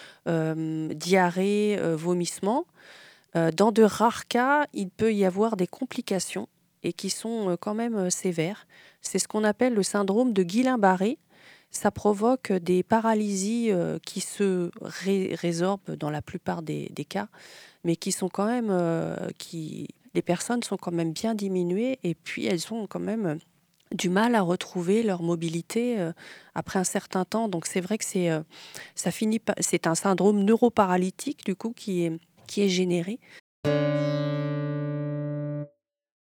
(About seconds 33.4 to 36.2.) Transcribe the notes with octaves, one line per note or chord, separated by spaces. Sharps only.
D3 C#4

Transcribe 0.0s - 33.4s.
diarrhée, vomissement. dans de rares cas, il peut y avoir des complications et qui sont quand même sévères. C'est ce qu'on appelle le syndrome de Guillain-Barré. Ça provoque des paralysies qui se résorbent dans la plupart des, des, cas, mais qui sont quand même qui les personnes sont quand même bien diminuées et puis elles ont quand même euh, du mal à retrouver leur mobilité euh, après un certain temps. Donc c'est vrai que c'est euh, ça finit c'est un syndrome neuroparalytique du coup qui est qui est généré